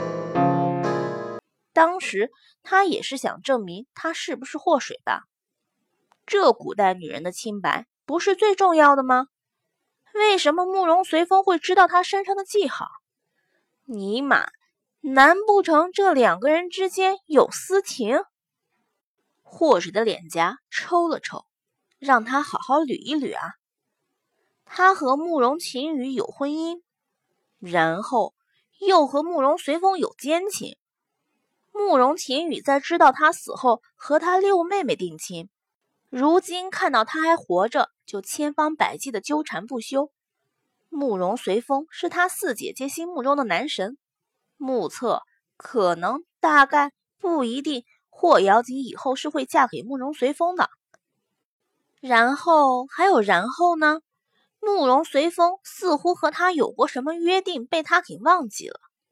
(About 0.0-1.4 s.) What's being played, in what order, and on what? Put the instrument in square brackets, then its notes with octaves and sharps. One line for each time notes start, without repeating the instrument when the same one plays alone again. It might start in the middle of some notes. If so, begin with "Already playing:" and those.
Already playing: [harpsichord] A#1 G#2 E3
[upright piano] C#3 F3
[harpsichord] A#2 G#3 E4 G#4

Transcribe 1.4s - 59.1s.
当时他也是想证明他是不是祸水吧。这古代女人的清白不是最重要的吗？为什么慕容随风会知道她身上的记号？尼玛，难不成这两个人之间有私情？祸水的脸颊抽了抽，让他好好捋一捋啊！他和慕容晴雨有婚姻，然后又和慕容随风有奸情。慕容晴雨在知道他死后，和他六妹妹定亲。如今看到他还活着，就千方百计的纠缠不休。慕容随风是他四姐姐心目中的男神，目测可能、大概、不一定，霍瑶锦以后是会嫁给慕容随风的。然后还有然后呢？慕容随风似乎和他有过什么约定，被他给忘记了。